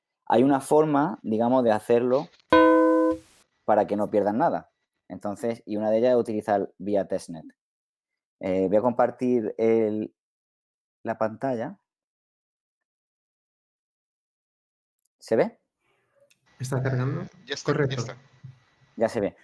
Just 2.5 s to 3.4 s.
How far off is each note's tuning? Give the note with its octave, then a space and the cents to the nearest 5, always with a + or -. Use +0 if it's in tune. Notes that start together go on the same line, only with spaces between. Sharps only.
D#4 +45 B4 +40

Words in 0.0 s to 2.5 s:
hay una forma, digamos, de hacerlo